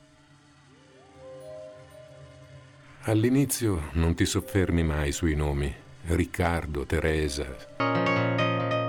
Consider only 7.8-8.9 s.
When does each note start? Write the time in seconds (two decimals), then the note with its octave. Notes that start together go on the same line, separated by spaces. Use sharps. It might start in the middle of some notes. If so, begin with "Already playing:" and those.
Already playing: A#2 C#4 A#4 C#5 D#5
7.95 F3
8.06 C#5
8.16 A#2
8.38 F3 D#5
8.60 F3
8.71 D#5